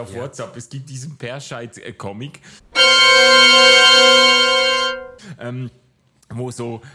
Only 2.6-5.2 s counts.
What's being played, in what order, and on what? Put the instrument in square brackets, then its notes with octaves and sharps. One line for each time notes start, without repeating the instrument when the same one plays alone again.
[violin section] B3 C5 C6 F6 G6 C#7